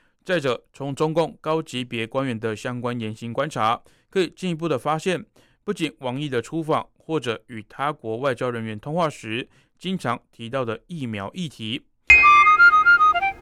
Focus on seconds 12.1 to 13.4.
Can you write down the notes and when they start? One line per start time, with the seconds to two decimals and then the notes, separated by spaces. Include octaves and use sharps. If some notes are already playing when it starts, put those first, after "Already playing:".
Already playing: C7 D#7
12.23 D6
12.45 D#6
12.58 F6
12.72 D#6
12.85 F6
12.99 D#6
13.14 F5
13.21 G5